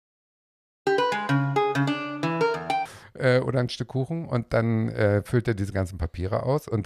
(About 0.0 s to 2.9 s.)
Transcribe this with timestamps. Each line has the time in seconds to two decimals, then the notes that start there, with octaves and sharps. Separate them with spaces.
0.87 G4
0.98 B4
1.12 G#3
1.29 C#3
1.56 G#4
1.75 C#3
1.87 D4
2.23 E3
2.41 A#4
2.54 E2
2.70 G5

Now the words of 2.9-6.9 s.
äh, oder ein Stück Kuchen und dann äh, füllt er diese ganzen Papiere aus und